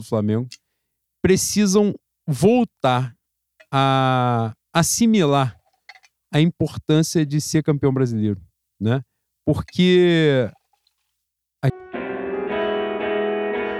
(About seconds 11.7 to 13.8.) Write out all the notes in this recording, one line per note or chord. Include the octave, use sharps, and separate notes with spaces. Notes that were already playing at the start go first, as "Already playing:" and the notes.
Already playing: F#4
B1 B2 G3 C4 F4
F#4
G4
G#4
B2 G#3 B3 E4 G#4
F#4
G4
G#4
B2 G#3 B3 E4 G#4
B2 G#3 B3 E4 A#4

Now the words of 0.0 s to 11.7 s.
do Flamengo precisam voltar a assimilar a importância de ser campeão brasileiro, né? Porque a